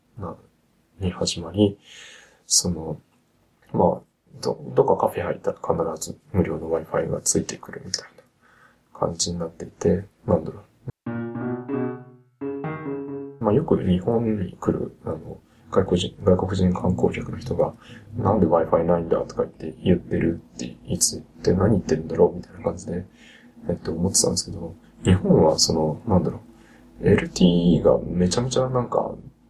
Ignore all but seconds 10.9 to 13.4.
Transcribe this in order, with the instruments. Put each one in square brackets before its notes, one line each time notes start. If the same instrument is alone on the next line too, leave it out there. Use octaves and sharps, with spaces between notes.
[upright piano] A#2
A#2
B2
C#3
B2
C#3
D#3
C#3
C#3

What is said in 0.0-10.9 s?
な、に始まり、その、まあ、ど、どっかカフェ入ったら 必ず無料の Wi-Fi がついてくるみたい な感じになっていて、なんだろう。